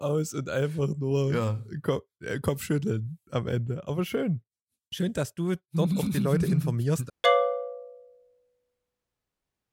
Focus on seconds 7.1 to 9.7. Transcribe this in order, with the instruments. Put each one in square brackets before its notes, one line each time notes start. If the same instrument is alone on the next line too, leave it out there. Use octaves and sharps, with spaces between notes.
[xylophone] B4 C#5 F5 D6 C7 F#7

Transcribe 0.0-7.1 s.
aus und einfach nur Ja. Kopf, äh, Kopf schütteln am Ende. Aber schön. Schön, dass du dort auch die Leute informierst